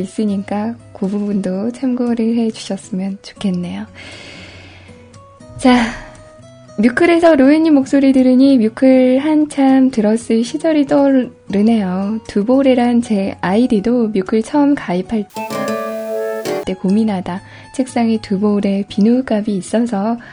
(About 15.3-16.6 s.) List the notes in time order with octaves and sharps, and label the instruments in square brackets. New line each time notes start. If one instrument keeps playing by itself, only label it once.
[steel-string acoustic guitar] A3 [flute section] A5
[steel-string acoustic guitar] D3 G#3 C4 [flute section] C#5 D5 D6
[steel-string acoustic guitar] A3
[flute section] A4 C#5
[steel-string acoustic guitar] D#3 G3 D4 [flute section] F#4 G#4 D5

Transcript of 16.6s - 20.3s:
때 고민하다 책상에 두보레 비누값이 있어서